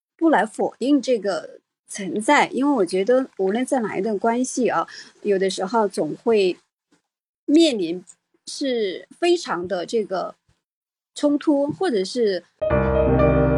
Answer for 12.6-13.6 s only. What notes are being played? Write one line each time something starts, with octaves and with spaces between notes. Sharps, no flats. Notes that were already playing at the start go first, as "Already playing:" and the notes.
D#5
C2 D5
D#5
C3 D#3
D5